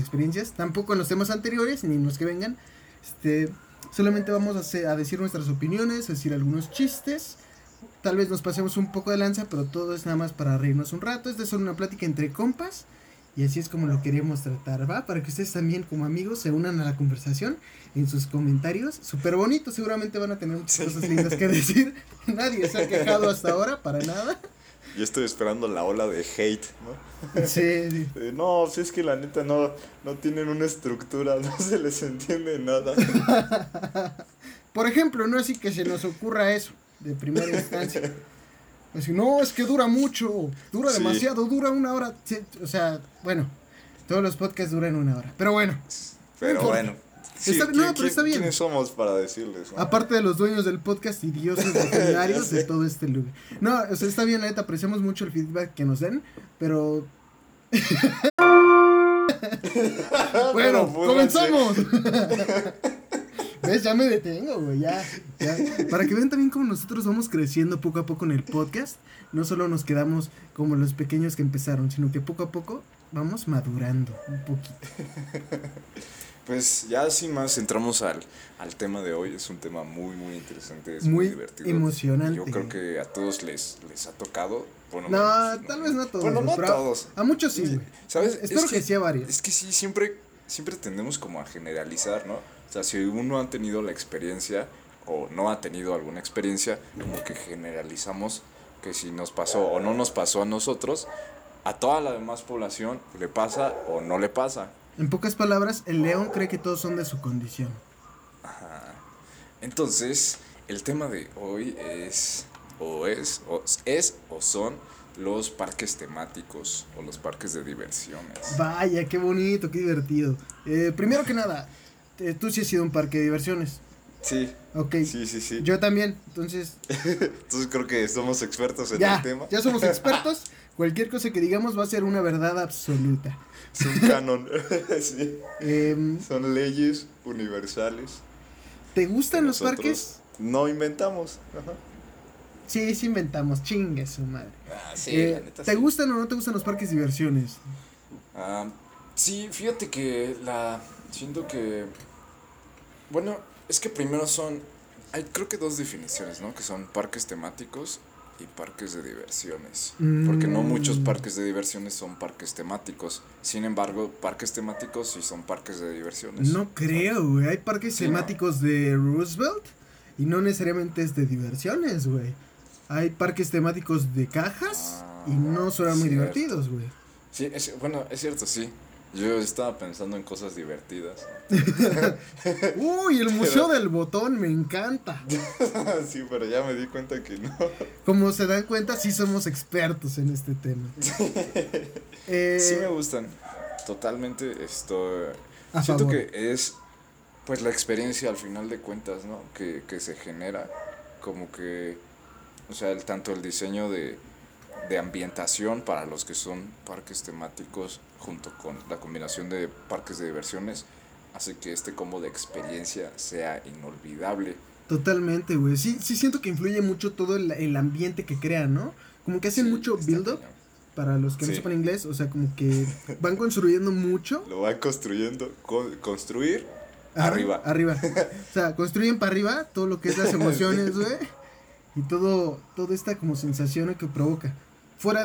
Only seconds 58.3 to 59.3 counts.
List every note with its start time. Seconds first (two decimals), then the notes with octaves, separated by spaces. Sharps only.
58.38 F4 D6